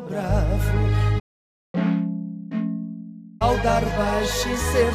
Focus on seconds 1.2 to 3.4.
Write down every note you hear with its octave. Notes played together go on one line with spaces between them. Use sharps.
F3 G#3 C#4
F3 A3 C#4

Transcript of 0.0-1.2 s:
bravo